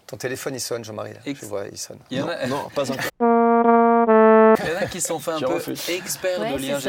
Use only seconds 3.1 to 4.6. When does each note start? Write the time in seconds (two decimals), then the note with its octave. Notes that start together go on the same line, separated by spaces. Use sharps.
3.21 A#3
3.64 A#3
4.07 A3